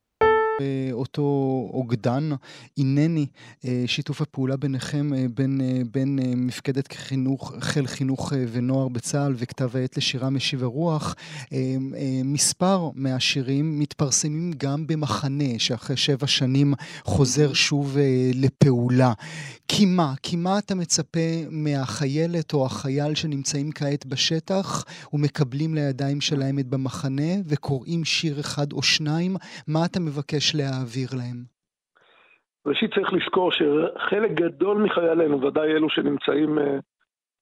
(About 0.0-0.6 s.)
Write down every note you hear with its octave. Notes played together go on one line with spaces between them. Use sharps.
A4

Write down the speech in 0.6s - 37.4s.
אה, אותו אוגדן, הנני, אה, שיתוף הפעולה ביניכם, אה, בין, בין מפקדת חינוך, חיל חינוך ונוער בצה"ל וכתב העת לשירה משיב הרוח, מספר מהשירים מתפרסמים גם במחנה, שאחרי שבע שנים חוזר שוב לפעולה. כי מה? כי מה אתה מצפה מהחיילת או החייל שנמצאים כעת בשטח ומקבלים לידיים שלהם את במחנה וקוראים שיר אחד או שניים? מה אתה מבקש להעביר להם? ראשית צריך לזכור שחלק גדול מחיילינו, ודאי אלו שנמצאים אה,